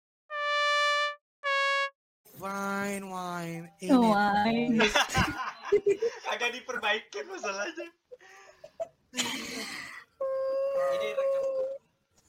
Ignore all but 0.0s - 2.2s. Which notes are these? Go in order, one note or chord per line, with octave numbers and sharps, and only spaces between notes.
D5
C#5